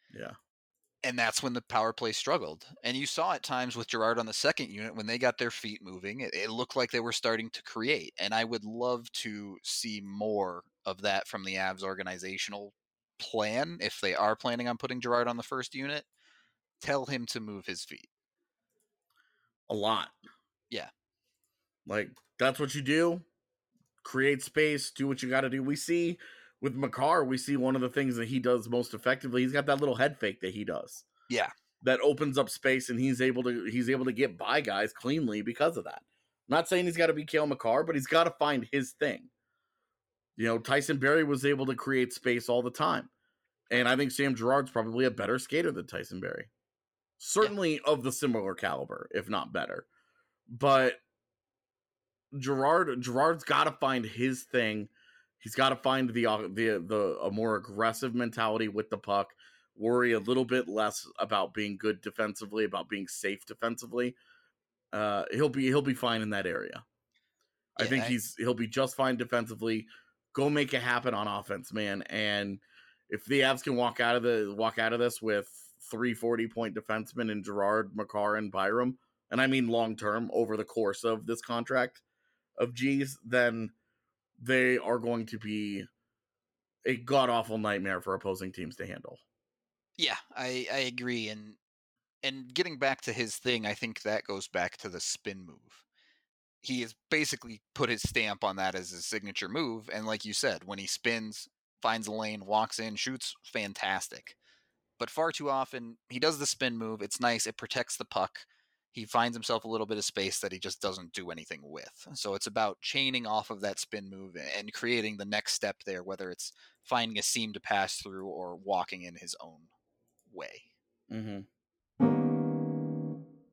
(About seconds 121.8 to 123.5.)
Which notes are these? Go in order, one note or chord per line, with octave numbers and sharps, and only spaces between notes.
D#3 E3 G3 A#3 B3 C#4